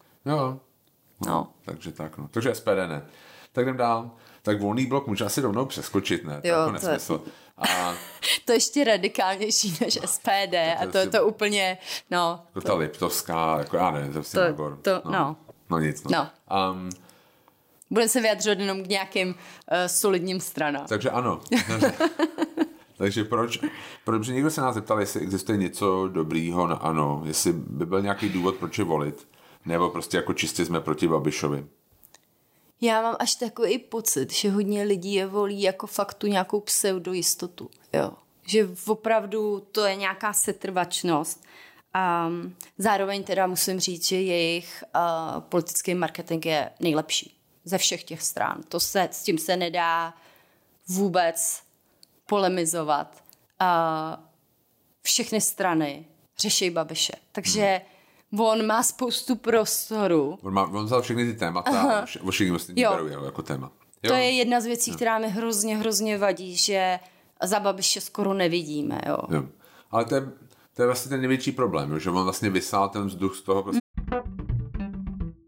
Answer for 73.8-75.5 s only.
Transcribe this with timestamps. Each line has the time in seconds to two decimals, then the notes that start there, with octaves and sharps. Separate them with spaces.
73.97 B3
74.08 A3
74.12 B3
74.25 G3
74.39 D3
74.49 B2
74.59 D3
74.74 A3
74.79 G3
74.93 G3
75.07 G3
75.20 E3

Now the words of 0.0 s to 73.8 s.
No, no. Takže tak, no. Takže SPD ne. Tak jdem dál tak volný blok může asi rovnou přeskočit, ne? To jo, jako nesmysl. A... to ještě radikálnější než SPD to, a to je to úplně, no. Jako ta Liptovská, jako já nevím, to, to, to no. no. No nic, no. no. Um, Budeme se vyjadřovat jenom k nějakým uh, solidním stranám. Takže ano. Takže proč, protože někdo se nás zeptal, jestli existuje něco dobrýho na ano, jestli by byl nějaký důvod, proč je volit, nebo prostě jako čistě jsme proti Babišovi. Já mám až takový pocit, že hodně lidí je volí jako faktu nějakou pseudojistotu. Jo. Že opravdu to je nějaká setrvačnost. A zároveň teda musím říct, že jejich uh, politický marketing je nejlepší ze všech těch stran. To se, s tím se nedá vůbec polemizovat. Uh, všechny strany řeší Babiše. Takže hmm. On má spoustu prostoru. On, má, on vzal všechny ty témata Aha. a všichni ostatní berou jako téma. Jo. To je jedna z věcí, jo. která mi hrozně, hrozně vadí, že za Babiše skoro nevidíme. Jo. Jo. Ale to je, to je vlastně ten největší problém, že on vlastně vysál ten vzduch z toho, prostě